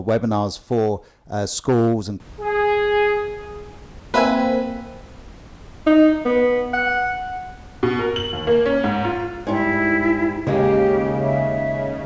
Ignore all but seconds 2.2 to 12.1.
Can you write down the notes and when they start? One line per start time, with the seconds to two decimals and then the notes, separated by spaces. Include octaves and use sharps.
2.40 G#4
4.14 A#3 C4 B4 E5 G#5
5.87 D#4
6.25 B3
6.73 F#5
7.83 B2
7.99 A#4
8.16 F#7
8.33 D#2
8.47 A#3
8.66 C#4
8.84 G#2
9.05 F4
9.47 G#2 G3 E4
10.47 D#2 C#3 G#3 A#3 G4
11.21 E5